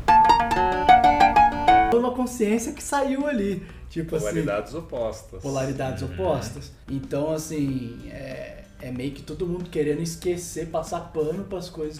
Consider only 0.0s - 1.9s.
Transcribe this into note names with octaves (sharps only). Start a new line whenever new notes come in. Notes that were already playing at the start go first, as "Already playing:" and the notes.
A#3 A5
A#3 A#5
A#3
A5
F#3
D4
A#3 F#5
D4 F#5
A#3 G5
A#3 G#5
D4
A2 F#5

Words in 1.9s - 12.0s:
de uma consciência que saiu ali. Tipo assim Polaridades opostas. polaridades Uhum. opostas. Então, assim, é, é meio que todo mundo querendo esquecer, passar pano para as coisas